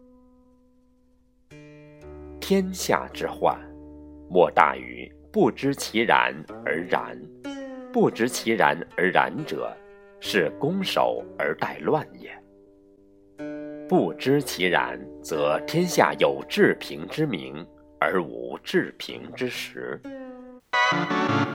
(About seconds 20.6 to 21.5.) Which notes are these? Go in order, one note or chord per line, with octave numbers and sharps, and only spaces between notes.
B4 C#5 D#5 F#5 B5
D3 F3
F#3 A3 C#4 D4
A2 C#3 D4 F4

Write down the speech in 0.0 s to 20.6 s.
天下之患，莫大于不知其然而然。不知其然而然者，是攻守而待乱也。不知其然，则天下有治平之名，而无治平之时；